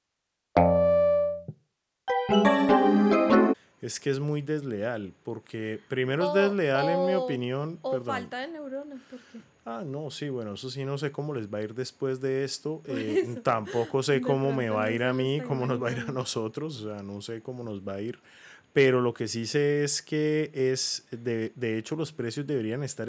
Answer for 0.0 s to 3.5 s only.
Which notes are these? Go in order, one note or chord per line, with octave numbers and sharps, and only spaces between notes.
F2 D5
B4 G5
G3 G#3 E5 F#7
C#4 D5 A5 G#6 A#6
G#3 C4 D4 G4 G#4 G5
E4 C5 D#5
A3 C4 C#4 E4 F#4 A4